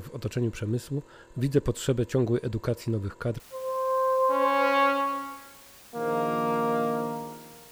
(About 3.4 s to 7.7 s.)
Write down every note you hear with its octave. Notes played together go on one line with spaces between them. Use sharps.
C5
C#4
A#1 D#3 F3 A#3